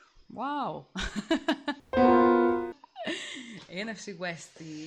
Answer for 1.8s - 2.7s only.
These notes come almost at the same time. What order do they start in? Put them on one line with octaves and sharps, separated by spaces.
C5 B3 F#4 A#4 F4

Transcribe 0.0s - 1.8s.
Wow!